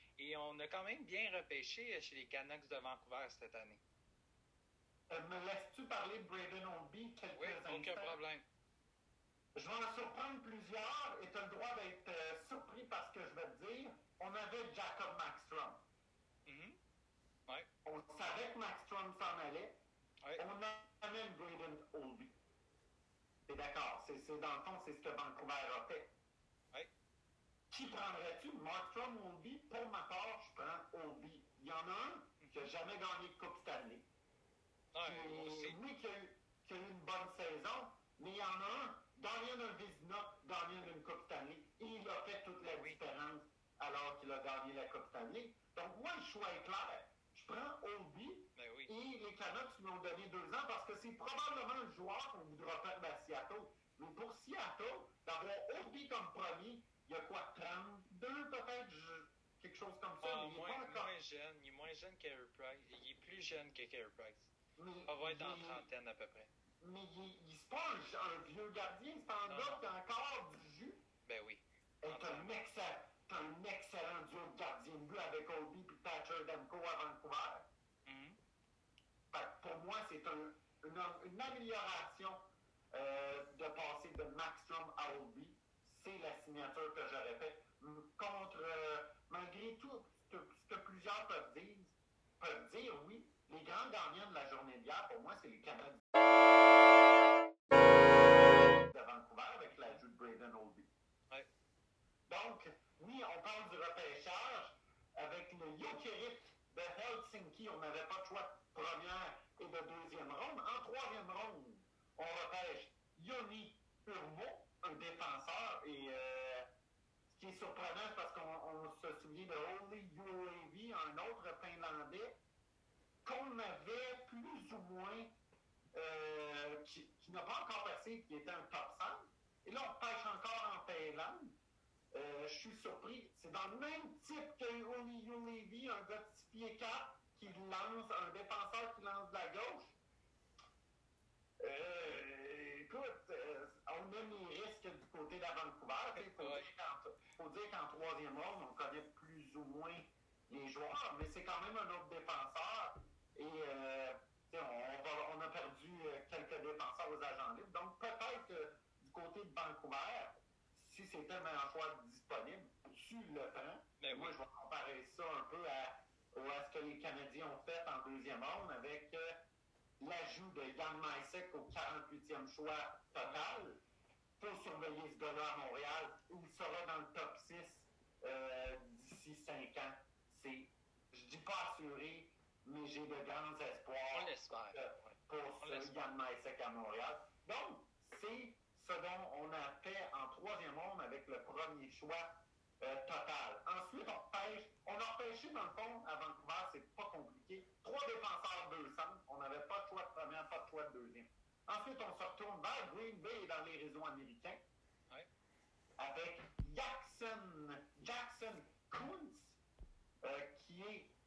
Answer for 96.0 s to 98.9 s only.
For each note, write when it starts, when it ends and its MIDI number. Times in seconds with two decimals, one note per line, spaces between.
96.15 97.45 64
96.15 97.45 69
96.15 97.45 73
96.15 97.45 74
96.15 97.45 76
96.15 97.45 77
97.72 98.89 40
97.72 98.89 49
97.72 98.89 70
97.72 98.89 71
97.72 98.89 73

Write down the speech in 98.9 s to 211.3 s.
de Vancouver avec l'ajout de Braden. Ouais. Donc, oui, on parle du repêchage, avec le Jokerit de Helsinki, on n'avait pas de choix de première et de deuxième ronde. En troisième ronde, on repêche Yoni Urmo, un défenseur. Et euh, ce qui est surprenant, parce qu'on se souvient de Oli UAV, un autre Finlandais, qu'on avait plus ou moins, euh, qui, n'a pas encore passé, qui était un top 5. Et là, on pêche encore en Finlande. Euh, je suis surpris. C'est dans le même type que Oni Levy, un gars de 6 pieds 4 qui lance, un défenseur qui lance de la gauche. Euh, écoute, euh, on a les risques du côté de Vancouver. Il faut, dire qu'en troisième ronde, on connaît plus ou moins les joueurs, mais c'est quand même un autre défenseur. Et on, on, a perdu quelques défenseurs aux agents libres. Donc peut-être que du côté de Vancouver, si c'était meilleur choix disponible, tu le prends. Mais ben Moi, je vais comparer ça un peu à, ce que les Canadiens ont fait en deuxième ronde avec euh, l'ajout de Yann Maisek au 48e choix total. Faut surveiller ce gars-là à Montréal. Il sera dans le top 6 euh, d'ici 5 ans. C'est, je dis pas assuré, mais j'ai de grands espoirs pour ce Yann Maisek à Montréal. Donc, c'est ce dont on a fait en troisième ronde avec le premier choix euh, total. Ensuite, on pêche. On a pêché, dans le fond, à Vancouver, c'est pas compliqué. Trois défenseurs, deux centres. On n'avait pas de choix de première, pas de choix de deuxième. Ensuite, on se retourne vers Green Bay dans les réseaux américains. Avec Jackson, Jackson Kuntz, euh, qui est